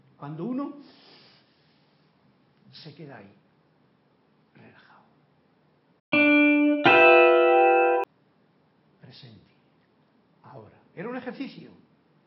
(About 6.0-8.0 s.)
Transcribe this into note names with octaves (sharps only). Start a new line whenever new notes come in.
D4
F4 G4 B4 E5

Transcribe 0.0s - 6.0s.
Cuando uno se queda ahí, relajado,